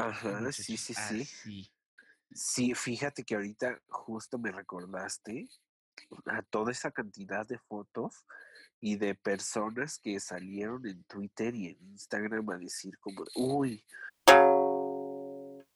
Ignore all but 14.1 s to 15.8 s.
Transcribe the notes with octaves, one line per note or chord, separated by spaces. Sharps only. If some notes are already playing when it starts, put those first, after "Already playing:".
C#3 F#3